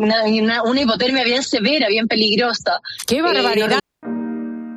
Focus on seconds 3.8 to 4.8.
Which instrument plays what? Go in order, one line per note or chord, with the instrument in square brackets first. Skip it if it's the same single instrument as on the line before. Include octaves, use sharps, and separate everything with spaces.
[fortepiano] A#2 G3 A#3 D#4